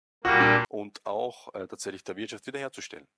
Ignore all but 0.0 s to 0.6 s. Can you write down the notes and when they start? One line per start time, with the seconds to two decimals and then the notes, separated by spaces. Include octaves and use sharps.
0.24 A#2 G3 A#3 F#4
0.40 D4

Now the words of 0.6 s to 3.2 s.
und auch äh, tatsächlich der Wirtschaft wiederherzustellen.